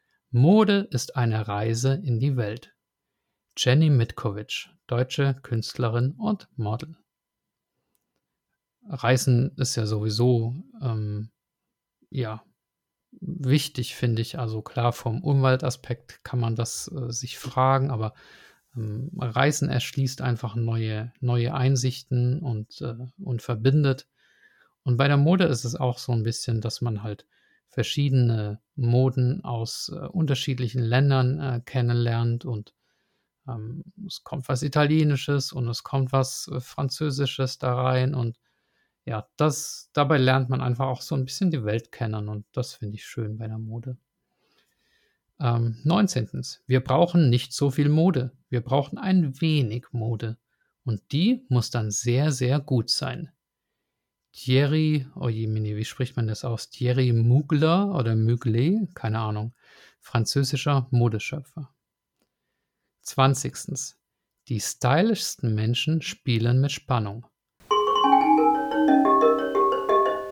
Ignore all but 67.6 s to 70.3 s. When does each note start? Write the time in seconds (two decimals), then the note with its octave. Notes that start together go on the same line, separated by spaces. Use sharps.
67.71 G#4 C6
67.87 C5 C#6
67.95 C6
68.04 C#4 G#5
68.12 G5
68.21 D#4 G#5
68.38 A#4 G#5
68.55 C#5
68.71 D#4 C#5
68.88 C#4 D#5
69.05 G4 D#5
69.21 A#4 D#5
69.39 C#5
69.55 G4
69.72 C5
69.89 G4 D#5
70.06 C5 D#5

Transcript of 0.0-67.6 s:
Mode ist eine Reise in die Welt. Jenny Mitkovic, deutsche Künstlerin und Model. Reisen ist ja sowieso ähm, ja wichtig, finde ich. Also klar, vom Umweltaspekt kann man das äh, sich fragen, aber ähm, Reisen erschließt einfach neue, neue Einsichten und, äh, und verbindet. Und bei der Mode ist es auch so ein bisschen, dass man halt verschiedene Moden aus äh, unterschiedlichen Ländern äh, kennenlernt und ähm, es kommt was Italienisches und es kommt was äh, Französisches da rein und ja, das, dabei lernt man einfach auch so ein bisschen die Welt kennen und das finde ich schön bei der Mode. Ähm, 19. Wir brauchen nicht so viel Mode. Wir brauchen ein wenig Mode. Und die muss dann sehr, sehr gut sein. Thierry, oh je, wie spricht man das aus? Thierry Mugler oder Mugler, keine Ahnung, französischer Modeschöpfer. 20. Die stylischsten Menschen spielen mit Spannung.